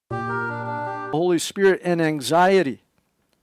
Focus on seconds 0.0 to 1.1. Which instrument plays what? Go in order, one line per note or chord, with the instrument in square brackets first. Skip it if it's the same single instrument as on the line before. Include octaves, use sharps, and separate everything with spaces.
[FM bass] A#2 [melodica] G4
[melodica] A#4
D4
D4
G4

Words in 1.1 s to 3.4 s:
Holy Spirit and anxiety.